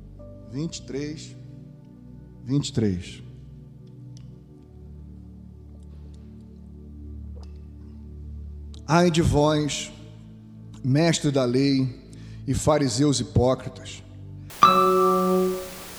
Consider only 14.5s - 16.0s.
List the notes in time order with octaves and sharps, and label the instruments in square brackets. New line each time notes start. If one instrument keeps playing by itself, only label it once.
[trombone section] F#3 [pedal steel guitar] D6 E6